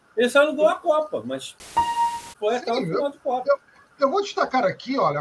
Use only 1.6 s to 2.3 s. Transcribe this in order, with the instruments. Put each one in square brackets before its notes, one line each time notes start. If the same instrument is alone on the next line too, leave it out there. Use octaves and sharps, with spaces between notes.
[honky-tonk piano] A#5